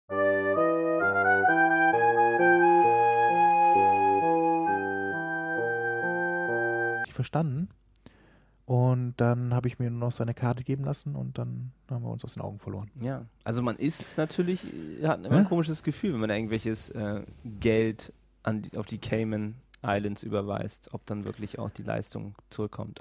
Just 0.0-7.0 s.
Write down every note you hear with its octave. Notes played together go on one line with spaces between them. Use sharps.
G2 D5
E3 D#5
G2 F5
F5
F#5
F#5
E3 G5
G5
A#2 G#5
G#5
F3 G5
G#5
A#2
F3
G2
E3
G2 G5
E3
A#2
F3
A#2